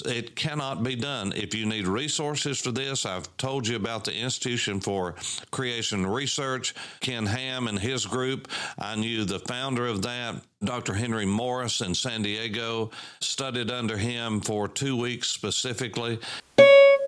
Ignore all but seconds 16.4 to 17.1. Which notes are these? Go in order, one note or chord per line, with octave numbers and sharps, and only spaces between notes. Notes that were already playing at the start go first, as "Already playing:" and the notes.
C#5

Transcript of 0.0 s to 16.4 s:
It cannot be done. If you need resources for this, I've told you about the Institution for Creation Research research. Ken Ham and his group, I knew the founder of that. Dr. Henry Morris in San Diego, studied under him for two weeks specifically.